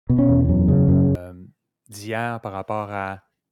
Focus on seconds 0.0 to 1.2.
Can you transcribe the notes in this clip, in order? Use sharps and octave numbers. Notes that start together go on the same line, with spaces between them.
B2
C#4
E2
F#2
C#3
F#2